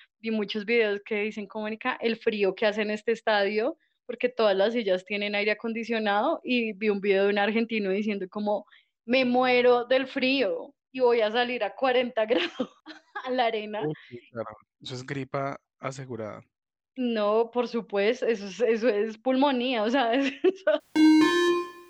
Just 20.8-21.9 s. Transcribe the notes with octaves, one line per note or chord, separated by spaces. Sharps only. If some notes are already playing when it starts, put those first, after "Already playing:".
D#4
F4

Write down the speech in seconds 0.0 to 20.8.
vi muchos videos que dicen, Mónica, el frío que hace en este estadio, porque todas las sillas tienen aire acondicionado, y vi un video de un argentino diciendo como, me muero del frío y voy a salir a 40 grados a la arena. Uy, claro. Eso es gripa asegurada. No, por supuesto, eso es, eso es pulmonía, o sea, eso,